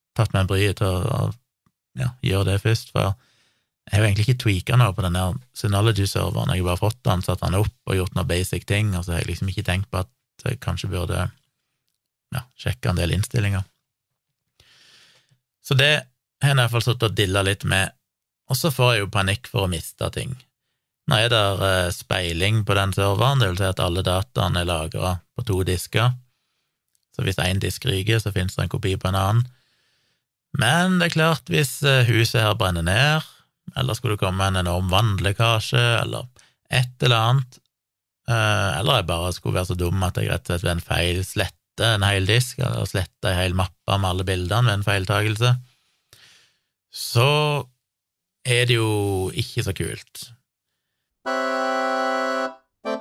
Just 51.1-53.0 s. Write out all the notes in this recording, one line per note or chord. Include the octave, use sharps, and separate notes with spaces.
C4 G4 C#5 E5 B5 F#6
A3 C4 D5 G5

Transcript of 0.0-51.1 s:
tatt meg bryet til å ja, gjøre det først, for jeg har jo egentlig ikke tweaka noe på den der Synology-serveren, jeg har bare fått den, satt den opp og gjort noen basic ting, og så har jeg liksom ikke tenkt på at jeg kanskje burde ja, sjekke en del innstillinger. Så det har jeg i hvert fall sittet og dilla litt med, og så får jeg jo panikk for å miste ting. Nå er det eh, speiling på den serveren, det vil si at alle dataene er lagra på to disker, så hvis én disk ryker, så finnes det en kopi på en annen. Men det er klart, hvis eh, huset her brenner ned, eller skulle det komme en enorm vannlekkasje, eller et eller annet, eh, eller jeg bare skulle være så dum at jeg rett og slett ved en feil slette en hel disk, eller slette ei hel mappe med alle bildene ved en feiltagelse, så er det jo ikke så kult.